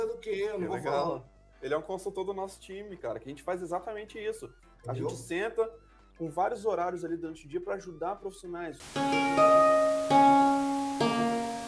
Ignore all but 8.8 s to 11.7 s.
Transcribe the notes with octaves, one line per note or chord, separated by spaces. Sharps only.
C#4
A#4
D#5
C#4
A#3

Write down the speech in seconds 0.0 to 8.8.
do que eu não Que vou legal. falar. Ele é um consultor do nosso time, cara, que a gente faz exatamente isso. A Entendeu? gente senta com vários horários ali durante o dia para ajudar profissionais.